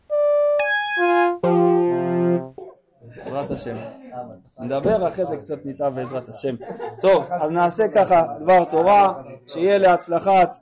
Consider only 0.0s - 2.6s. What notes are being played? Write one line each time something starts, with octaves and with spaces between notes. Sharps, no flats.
D5
G#5
F4
F3 G4
C3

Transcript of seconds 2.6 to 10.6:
בעזרת השם. נדבר אחרי זה קצת ניטע בעזרת השם. טוב, אז נעשה ככה דבר תורה, שיהיה להצלחת